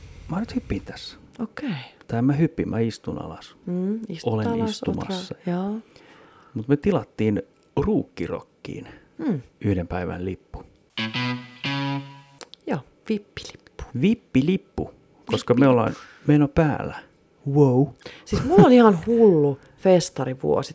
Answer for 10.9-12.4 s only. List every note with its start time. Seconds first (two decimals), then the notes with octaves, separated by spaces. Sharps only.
10.99 A2
11.15 B2
11.65 C#3